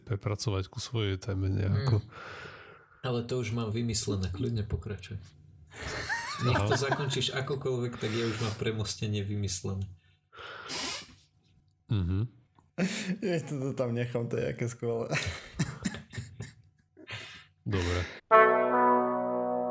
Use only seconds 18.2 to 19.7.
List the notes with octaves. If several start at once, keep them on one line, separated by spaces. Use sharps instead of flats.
B2 F#3 A3
B3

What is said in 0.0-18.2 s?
prepracovať ku svojej téme nejako. Hmm. Ale to už mám vymyslené, kľudne pokračuj. Nech to zakončíš akokoľvek, tak ja už mám premostenie vymyslené. Mhm. Ja to tam nechám, to je aké skvelé. Dobre,